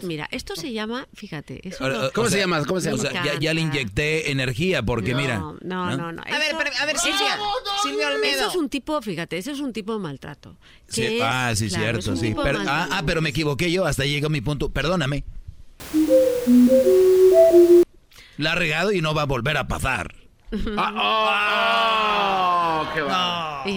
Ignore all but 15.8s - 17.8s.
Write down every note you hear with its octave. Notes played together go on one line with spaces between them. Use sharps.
D#4
C5
B4
B3
C5
F#4
E5
F4
F4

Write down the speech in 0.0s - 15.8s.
Mira, esto se llama, fíjate, ¿cómo se llama? ¿Cómo se llama? ya, le inyecté energía porque mira. No, no, no. A ver, a ver, Silvia, Silvia Olmedo. Eso es un tipo, fíjate, eso es un tipo de maltrato. ah, sí, cierto, sí. ah, ah, pero me equivoqué yo, hasta llegó mi punto. Perdóname.